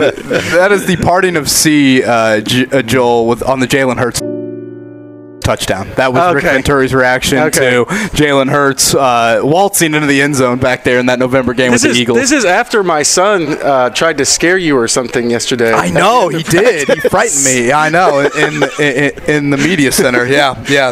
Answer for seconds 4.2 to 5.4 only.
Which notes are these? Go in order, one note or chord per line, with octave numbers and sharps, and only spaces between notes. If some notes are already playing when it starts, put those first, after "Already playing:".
Already playing: A#2 F#3 D4